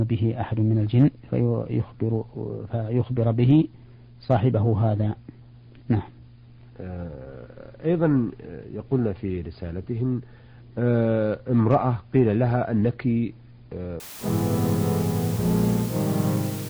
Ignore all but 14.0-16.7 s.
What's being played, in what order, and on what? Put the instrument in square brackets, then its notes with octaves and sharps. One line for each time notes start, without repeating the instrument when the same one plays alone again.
[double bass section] G1 A2 C3 E3 G#3 B3
A#1 F2 B2 F3 G#3 A#3
G#2 C3 D#3 F3 G3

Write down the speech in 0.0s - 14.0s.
به أحد من الجن فيخبر, فيخبر به صاحبه هذا. نعم. آه، أيضا يقولن في رسالتهم آه، امرأة قيل لها أنك آه،